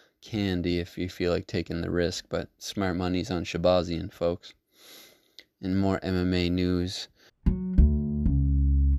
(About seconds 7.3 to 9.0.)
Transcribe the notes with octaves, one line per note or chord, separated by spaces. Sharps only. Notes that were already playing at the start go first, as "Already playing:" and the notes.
F#3
D2
C#2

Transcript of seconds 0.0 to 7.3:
candy if you feel like taking the risk, but smart money's on Shahbazyan, folks. In more MMA news,